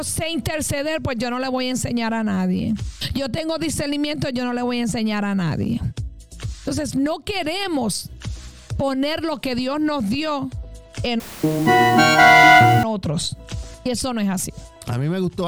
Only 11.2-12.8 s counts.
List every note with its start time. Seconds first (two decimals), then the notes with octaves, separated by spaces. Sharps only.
11.43 D#3
11.67 A#2 F#4 B5
11.98 D#3 G5 C#6 F6
12.18 F5 F#5 B5
12.60 A#2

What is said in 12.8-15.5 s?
otros. Y eso no es así. A mí me gustó